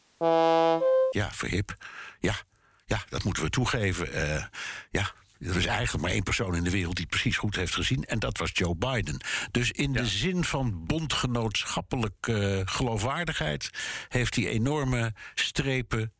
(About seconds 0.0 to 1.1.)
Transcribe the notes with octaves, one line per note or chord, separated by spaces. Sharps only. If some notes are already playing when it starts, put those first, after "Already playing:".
E3
C5